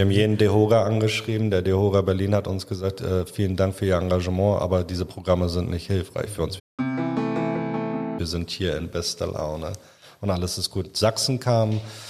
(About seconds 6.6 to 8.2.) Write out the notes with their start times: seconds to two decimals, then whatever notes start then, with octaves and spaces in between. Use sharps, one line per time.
6.79 C3
6.97 E3
7.17 A3
7.36 E3
7.55 E3
7.74 A3
7.93 C3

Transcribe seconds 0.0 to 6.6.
Wir haben jeden Dehora angeschrieben. Der Dehora Berlin hat uns gesagt, äh, vielen Dank für Ihr Engagement, aber diese Programme sind nicht hilfreich für uns.